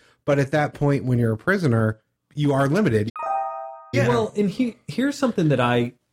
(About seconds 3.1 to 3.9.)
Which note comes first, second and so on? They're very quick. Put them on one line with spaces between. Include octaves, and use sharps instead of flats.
D#6 A#5 E5 G5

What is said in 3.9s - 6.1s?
You Well, and he, here's something that I